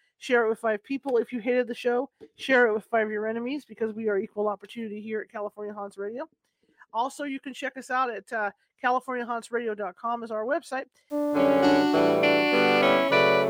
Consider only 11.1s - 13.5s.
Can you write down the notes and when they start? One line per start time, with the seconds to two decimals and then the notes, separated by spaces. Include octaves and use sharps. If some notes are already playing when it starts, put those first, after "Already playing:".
Already playing: D4
11.33 F#2 D3 G3 C#4
11.62 D4 F#4
11.92 A2 E3 G3
12.22 D4 F#4
12.52 D3 G3 B3
12.81 C#4 E4
13.10 C#3 F#3 A3 B4 D5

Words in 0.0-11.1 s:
share it with five people. If you hated the show, share it with five of your enemies because we are equal opportunity here at California Haunts Radio. Also, you can check us out at uh, CaliforniaHauntsRadio.com is our website.